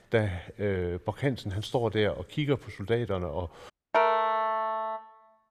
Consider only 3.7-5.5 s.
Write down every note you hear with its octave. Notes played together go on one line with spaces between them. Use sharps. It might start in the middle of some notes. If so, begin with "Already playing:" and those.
A3 A#4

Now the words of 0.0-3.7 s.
da øh, Borg Hansen, han står der og kigger på soldaterne og,